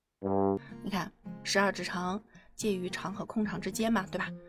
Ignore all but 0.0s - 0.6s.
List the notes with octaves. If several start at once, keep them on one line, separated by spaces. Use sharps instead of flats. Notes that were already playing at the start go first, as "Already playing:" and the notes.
G2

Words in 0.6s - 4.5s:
你看十二指肠。介于肠和空肠之间嘛，对吧？